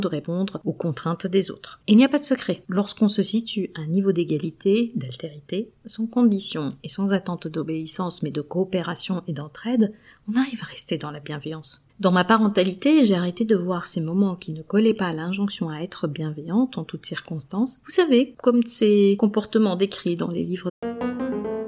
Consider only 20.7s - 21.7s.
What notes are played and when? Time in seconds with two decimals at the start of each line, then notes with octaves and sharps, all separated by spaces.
20.82 A#3
21.01 B3
21.19 C4
21.32 G#3
21.44 A3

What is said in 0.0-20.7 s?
de répondre aux contraintes des autres. Il n'y a pas de secret. Lorsqu'on se situe à un niveau d'égalité, d'altérité, sans condition et sans attente d'obéissance mais de coopération et d'entraide, on arrive à rester dans la bienveillance. Dans ma parentalité, j'ai arrêté de voir ces moments qui ne collaient pas à l'injonction à être bienveillante en toutes circonstances. Vous savez, comme ces comportements décrits dans les livres